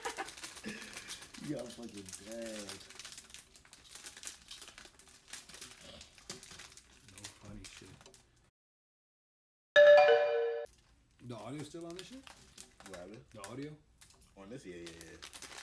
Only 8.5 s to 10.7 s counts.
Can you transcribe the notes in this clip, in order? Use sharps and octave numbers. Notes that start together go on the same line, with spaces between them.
D5
D5
F#5
A#4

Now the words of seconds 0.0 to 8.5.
you got fucking bad. No funny shit.